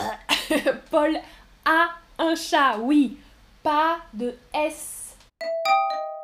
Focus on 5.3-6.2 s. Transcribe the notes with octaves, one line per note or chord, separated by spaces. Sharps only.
E5
G5 D#6
D#5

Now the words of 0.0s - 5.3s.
Paul a un chat, oui. Pas de S.